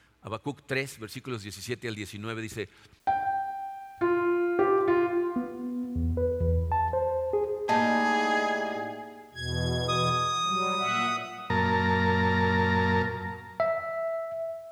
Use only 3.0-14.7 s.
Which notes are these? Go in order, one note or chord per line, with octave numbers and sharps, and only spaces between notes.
G5
F4
G4
F4
B3
E2
B4
E2
A5
C5
G#4
A2 G3 A#3 D#4 G#4 A5
E2 B2 G#6
D#6
F#3 G3
A#2 E5 F#5
F#2 A#2 A#4 A5 A#5
E5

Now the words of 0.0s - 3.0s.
Habacuc 3, versículos 17 al 19 dice,